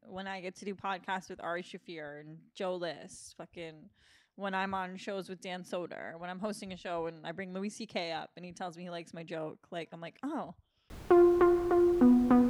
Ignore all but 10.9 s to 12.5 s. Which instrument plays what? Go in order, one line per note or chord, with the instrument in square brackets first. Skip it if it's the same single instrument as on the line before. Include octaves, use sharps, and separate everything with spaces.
[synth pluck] F4
F4
F4
B3
B3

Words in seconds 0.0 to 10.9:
when I get to do podcasts with Ari Shaffir and Joe List, fucking when I'm on shows with Dan Soder, when I'm hosting a show and I bring Louis C.K. up and he tells me he likes my joke, like I'm like, oh,